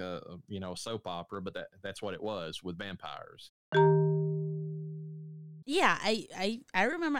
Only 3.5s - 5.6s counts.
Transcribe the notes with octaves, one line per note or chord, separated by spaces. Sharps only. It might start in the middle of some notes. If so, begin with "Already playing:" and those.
D#3 G4 A#5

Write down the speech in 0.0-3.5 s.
a, a you know soap opera. But that that's what it was with vampires.